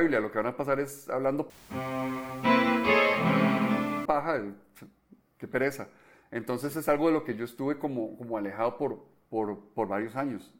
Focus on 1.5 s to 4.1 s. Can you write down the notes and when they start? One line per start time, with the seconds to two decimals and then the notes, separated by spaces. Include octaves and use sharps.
1.70 C3
2.43 A#3 C4 E4 B4
2.83 A3 G#4 A4 C5 C#5 D#5
3.19 C3 E3 G#3 A3 C4 C#4
3.64 A3 D4